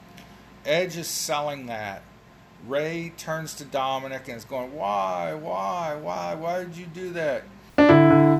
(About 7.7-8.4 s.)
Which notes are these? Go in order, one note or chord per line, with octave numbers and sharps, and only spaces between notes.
D4
D3 E4
D3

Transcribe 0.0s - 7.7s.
Edge is selling that. Rey turns to Dominic and is going, Why, why, why, why did you do that?